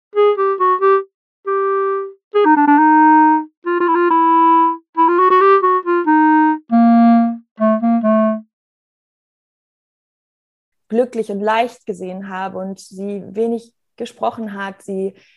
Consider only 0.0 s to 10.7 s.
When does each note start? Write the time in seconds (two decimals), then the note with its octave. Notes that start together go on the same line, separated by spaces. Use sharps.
0.16 G#4
0.38 G4
0.59 F#4
0.81 G4
1.47 G4
2.35 G#4
2.45 D#4
2.56 D4
2.67 D4
2.78 D#4
3.66 F4
3.80 F4
3.88 E4
3.95 F4
4.10 E4
4.97 E4
5.08 F4
5.19 F#4
5.30 F#4
5.41 G4
5.63 F#4
5.85 F4
6.07 D#4
6.72 A#3
7.60 A3
7.82 A#3
8.04 A3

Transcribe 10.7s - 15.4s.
glücklich und leicht gesehen habe und sie wenig gesprochen hat, sie